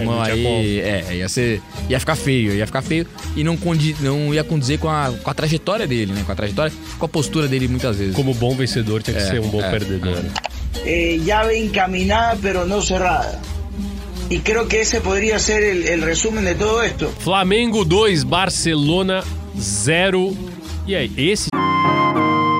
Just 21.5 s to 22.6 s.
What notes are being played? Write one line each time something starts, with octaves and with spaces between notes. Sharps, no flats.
F#2 D#3 F#3 C6 D6
C#3 F3 G#3 D#4
G#2 D#3 A#3 D#4 C6 D6